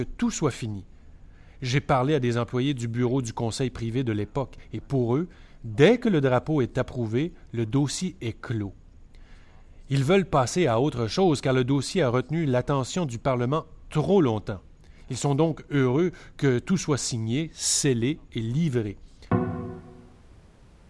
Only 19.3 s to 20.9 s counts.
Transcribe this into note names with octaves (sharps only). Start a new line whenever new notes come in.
F#2 A2 E3 B3 F4 F#4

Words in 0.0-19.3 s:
tout soit fini. J'ai parlé à des employés du bureau du conseil privé de l'époque et pour eux, dès que le drapeau est approuvé, le dossier est clos. Ils veulent passer à autre chose car le dossier a retenu l'attention du Parlement trop longtemps. Ils sont donc heureux que tout soit signé, scellé et livré.